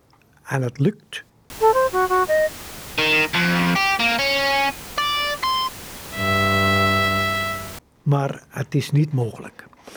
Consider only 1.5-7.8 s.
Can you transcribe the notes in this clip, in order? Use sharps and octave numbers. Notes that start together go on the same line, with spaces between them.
A4
C5
F#4
F#4
D#5
D#3
F2
G4
A#3
C#4
D5
C6
G2 E5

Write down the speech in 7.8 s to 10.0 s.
maar het is niet mogelijk.